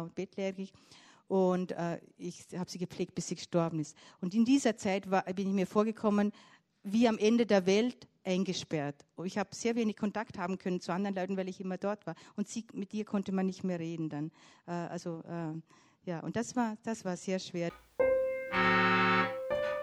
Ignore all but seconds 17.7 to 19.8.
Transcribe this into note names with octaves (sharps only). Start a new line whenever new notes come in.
C5
A2 F#3 C4 F#4 A4
D5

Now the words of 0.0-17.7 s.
und bettlägerig. Und äh, ich habe sie gepflegt, bis sie gestorben ist. Und in dieser Zeit war, bin ich mir vorgekommen, wie am Ende der Welt eingesperrt. Ich habe sehr wenig Kontakt haben können zu anderen Leuten, weil ich immer dort war. Und sie, mit ihr konnte man nicht mehr reden dann. Äh, also äh, ja, und das war, das war sehr schwer.